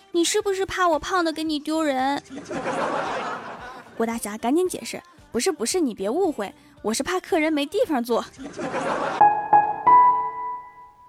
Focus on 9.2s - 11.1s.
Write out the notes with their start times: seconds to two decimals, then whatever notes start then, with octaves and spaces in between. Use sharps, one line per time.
9.21 G#5
9.53 G#5
9.87 B5